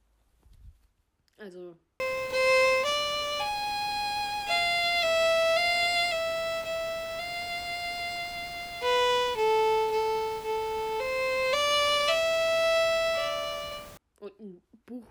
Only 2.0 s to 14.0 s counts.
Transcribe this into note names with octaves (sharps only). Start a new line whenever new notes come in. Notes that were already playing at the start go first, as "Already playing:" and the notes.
Already playing: C5
C5
D5
G#5
F5
E5
F5
E5
E5
F5
B4
A4
A4
A4
C5
D5
E5
D5